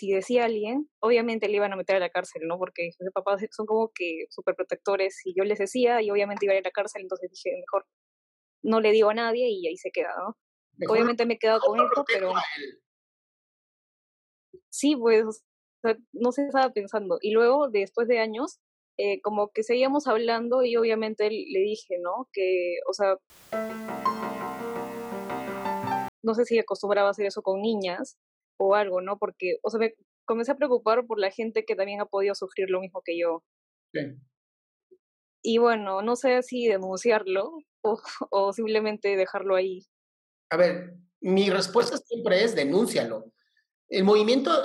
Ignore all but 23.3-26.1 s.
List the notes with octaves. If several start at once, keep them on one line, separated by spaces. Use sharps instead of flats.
A3 E5
A3
C2
A3 C6
C2
C2
A#3
C2
A#3
G3
C2
G3
G3 A5
C3 A5
G5